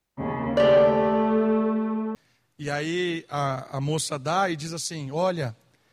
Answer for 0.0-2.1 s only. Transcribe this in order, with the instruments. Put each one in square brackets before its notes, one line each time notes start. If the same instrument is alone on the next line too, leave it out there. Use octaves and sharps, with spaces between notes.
[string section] D#2 C#3
[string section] A3 [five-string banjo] G4 D5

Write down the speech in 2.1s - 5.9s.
E aí a, a moça dá e diz assim: Olha,